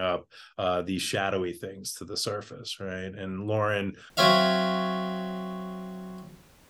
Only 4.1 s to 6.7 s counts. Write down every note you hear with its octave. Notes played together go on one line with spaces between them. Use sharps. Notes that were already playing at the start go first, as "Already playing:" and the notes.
F#3 C4 C#5 E5 F5